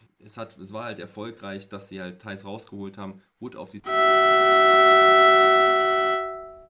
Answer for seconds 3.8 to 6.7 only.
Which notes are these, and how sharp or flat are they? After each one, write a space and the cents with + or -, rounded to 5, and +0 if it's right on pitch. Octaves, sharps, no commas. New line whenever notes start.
F#4 +35 E5 +0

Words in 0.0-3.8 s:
es hat, es war halt erfolgreich, dass sie halt Thais rausgeholt haben, Wood auf die